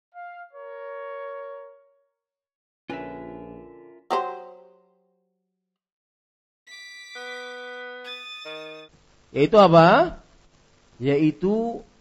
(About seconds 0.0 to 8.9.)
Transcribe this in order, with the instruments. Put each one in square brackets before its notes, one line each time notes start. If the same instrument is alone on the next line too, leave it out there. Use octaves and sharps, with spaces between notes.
[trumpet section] F5
A#4 C#5
[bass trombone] A#1 [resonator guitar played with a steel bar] D3 B4 G#5 [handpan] C#4 [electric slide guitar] F4 A#4 E5
[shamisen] F#3 G4 C5
[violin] D6 B6
[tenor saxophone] B3
[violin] D#6 A6
[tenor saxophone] D#3